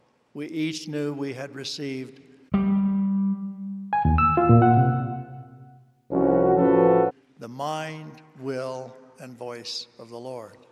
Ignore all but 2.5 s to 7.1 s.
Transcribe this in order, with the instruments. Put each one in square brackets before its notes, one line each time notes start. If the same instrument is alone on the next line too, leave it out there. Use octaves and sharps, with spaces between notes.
[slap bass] G3
[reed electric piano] G#5
D#2
E6
F4
A#2
F#5
C3
[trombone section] C2 F3 C#4 F#4
A1 F3 C#4 F#4 A4 B4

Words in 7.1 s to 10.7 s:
the mind, will, and voice of the Lord.